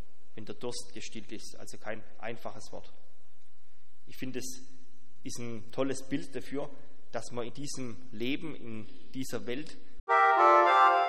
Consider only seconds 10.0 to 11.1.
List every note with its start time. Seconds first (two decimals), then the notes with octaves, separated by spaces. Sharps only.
10.08 G4 A#4 E5
10.37 F4 A4 D5
10.65 G4 C5 F5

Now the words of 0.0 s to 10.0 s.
wenn der Durst gestillt ist, also kein einfaches Wort. Ich finde, es ist ein tolles Bild dafür, dass man in diesem Leben, in dieser Welt